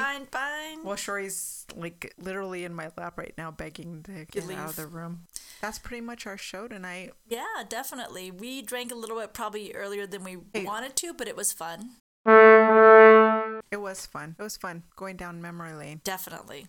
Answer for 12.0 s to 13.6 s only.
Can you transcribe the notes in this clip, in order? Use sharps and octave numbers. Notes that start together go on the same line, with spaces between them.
A3
A3